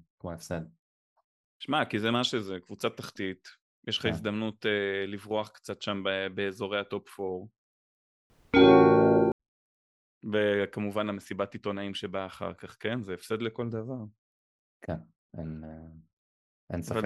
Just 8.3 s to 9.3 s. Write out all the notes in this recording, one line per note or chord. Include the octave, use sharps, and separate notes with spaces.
A1 A3 C#4 F4 F#4 A#4 G5